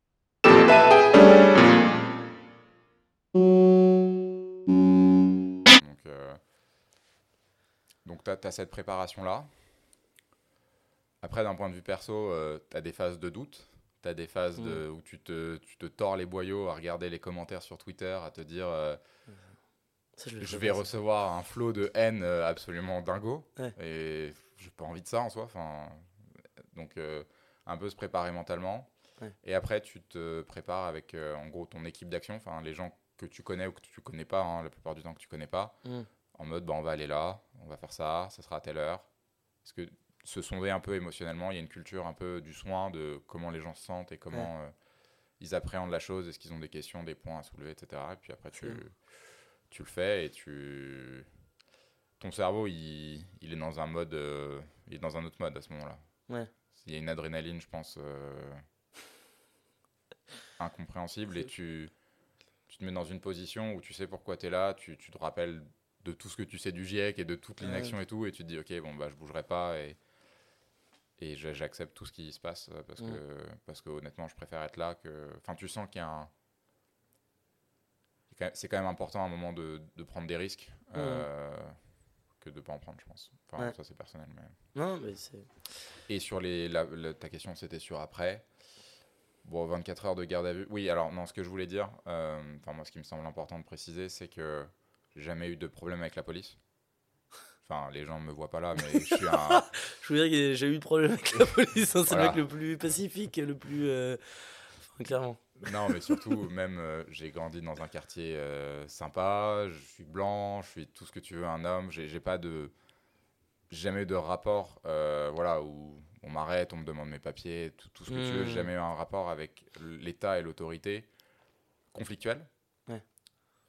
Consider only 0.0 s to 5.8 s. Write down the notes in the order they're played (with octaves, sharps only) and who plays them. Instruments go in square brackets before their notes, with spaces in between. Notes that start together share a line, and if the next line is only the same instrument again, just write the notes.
[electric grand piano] A1 F2 A#2 G4 A4 E7
B4 E5 A5 D#7
G#4 G5
G3 A3 C#4 D4 G#4 A4
F2 A#2
[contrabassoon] F#3
F#2
[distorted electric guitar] B3 C4